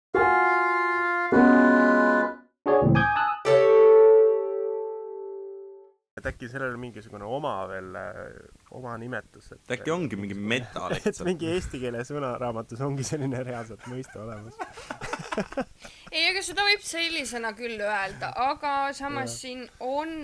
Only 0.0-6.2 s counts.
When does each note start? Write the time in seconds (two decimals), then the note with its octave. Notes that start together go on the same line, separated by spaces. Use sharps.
0.14 F4 F#4 F5 F#5 G#5
1.32 G#3 B3 C#4 F4 F#4 B4
2.66 D4 F#4 G#4 C#5 D5
2.82 C#2 A2 E3 C4
2.95 G#5 D6 D#6 G6 G#6
3.15 G#5 A5 D#6 E6 F#6
3.45 G4 A4 C#5